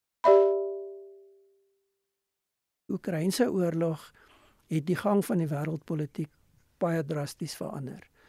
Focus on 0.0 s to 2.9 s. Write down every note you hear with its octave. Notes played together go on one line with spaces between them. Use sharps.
G4 D5 E5 B5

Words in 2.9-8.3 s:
Oekraïense oorlog het die gang van die wêreldpolitiek baie drasties verander.